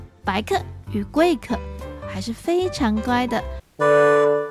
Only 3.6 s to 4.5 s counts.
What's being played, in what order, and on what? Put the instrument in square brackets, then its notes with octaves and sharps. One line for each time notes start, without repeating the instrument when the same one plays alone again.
[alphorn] D3 [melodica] B4 D5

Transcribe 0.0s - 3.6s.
白克与贵克还是非常乖的，